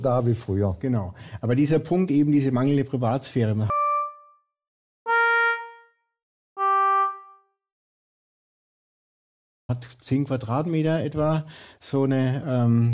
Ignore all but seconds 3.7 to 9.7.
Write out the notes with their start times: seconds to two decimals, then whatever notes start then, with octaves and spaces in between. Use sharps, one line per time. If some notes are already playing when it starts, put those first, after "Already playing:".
Already playing: D5
5.08 A#4
6.59 G4